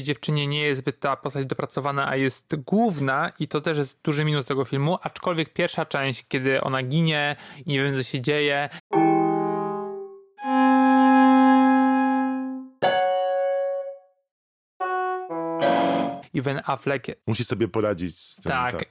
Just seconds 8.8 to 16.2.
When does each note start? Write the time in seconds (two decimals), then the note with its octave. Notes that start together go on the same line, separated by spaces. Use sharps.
8.93 E3 G#3 G4 G5
10.40 C4 G#5
12.83 C#5 F#5
14.81 F#4
15.30 E3
15.62 F#2 A#2 C#3 C#5 D5 F5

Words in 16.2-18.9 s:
i Ben Affleck Musi sobie poradzić z tym. tak,